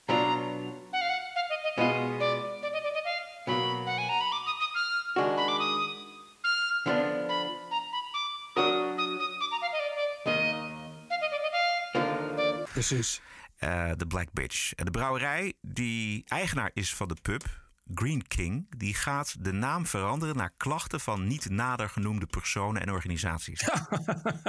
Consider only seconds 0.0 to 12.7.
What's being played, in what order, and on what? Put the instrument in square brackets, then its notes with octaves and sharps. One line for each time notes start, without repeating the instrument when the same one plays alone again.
[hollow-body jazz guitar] B2 F#3 B3 D4 F4 [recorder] A#5
[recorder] F#5
F5
F#5
F5
D#5
D#5
[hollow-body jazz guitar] B2 G#3 B3 F4 [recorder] D#5
[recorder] D5
D5
D#5
D5
D#5
F5
[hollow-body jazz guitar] B2 F#3 A#3 [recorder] B5
[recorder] F#5
G#5
A#5
B5
D6
D#6
D#6
F6
[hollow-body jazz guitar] D#3 G#3 D4 F#4
[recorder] B5
D6
D#6
F6
[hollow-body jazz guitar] D3 F3 B3 D4
[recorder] B5
A#5
B5
D6
[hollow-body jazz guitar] F#3 D4 F#4 A#4 [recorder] D#6
[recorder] D#6
D#6
D6
A#5
F5
D#5
D5
D5
[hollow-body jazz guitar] D#2 D#3 A#3 [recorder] D#5
[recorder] F5
D#5
D5
D#5
F5
[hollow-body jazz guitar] D#2 D3 F3 A#3 F4
[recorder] D5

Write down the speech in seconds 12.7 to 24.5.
Precies. Uh, de Black Bitch. En de brouwerij die eigenaar is van de pub. Green King, die gaat de naam veranderen naar klachten van niet nader genoemde personen en organisaties.